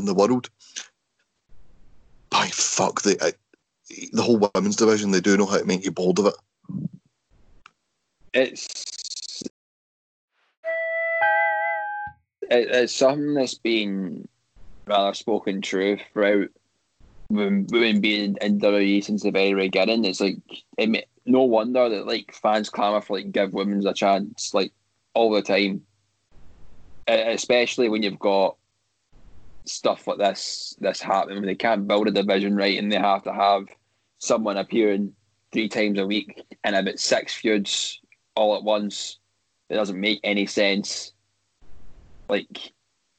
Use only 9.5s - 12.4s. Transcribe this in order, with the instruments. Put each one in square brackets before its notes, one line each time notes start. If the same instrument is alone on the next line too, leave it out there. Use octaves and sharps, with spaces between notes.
[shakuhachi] E5
[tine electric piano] G#5 G6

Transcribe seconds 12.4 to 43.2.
it's something that's been rather spoken true throughout women, women being in WWE since the very beginning. It's like it, no wonder that like fans clamour for like give women's a chance like all the time, especially when you've got stuff like this this happening when they can't build a division right and they have to have someone appearing three times a week and about six feuds all at once. It doesn't make any sense. Like,